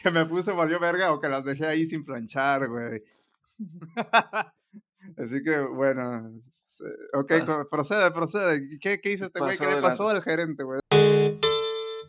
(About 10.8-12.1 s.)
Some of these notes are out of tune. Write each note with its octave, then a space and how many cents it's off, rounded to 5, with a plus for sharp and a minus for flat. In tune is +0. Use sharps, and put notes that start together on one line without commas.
D3 +20 G#3 -5 F#4 +0
A4 +15 D5 +10 C6 -35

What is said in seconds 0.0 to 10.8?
Que me puse valió verga o que las dejé ahí sin planchar, güey. Así que, bueno. Ok, procede, procede. ¿Qué, qué hizo este güey? ¿Qué le pasó al gerente, güey?